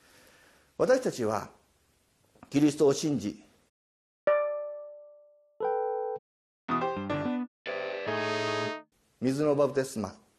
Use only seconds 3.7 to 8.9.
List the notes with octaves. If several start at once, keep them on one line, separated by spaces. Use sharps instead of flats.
D5
A4 B4 G5
E2 B2 D#6
G4 C5
G2
G1 D3 D4
B3
C3 B4 D5
A2 A3 D#4 G#4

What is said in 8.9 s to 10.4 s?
水のバプテスマ